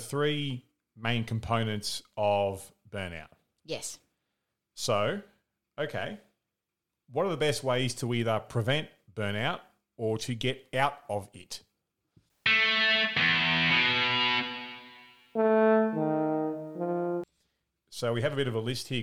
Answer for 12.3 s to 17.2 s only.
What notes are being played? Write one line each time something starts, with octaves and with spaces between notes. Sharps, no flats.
A3
E2
B2
A3
D#3
F3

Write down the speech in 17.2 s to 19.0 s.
So, we have a bit of a list here,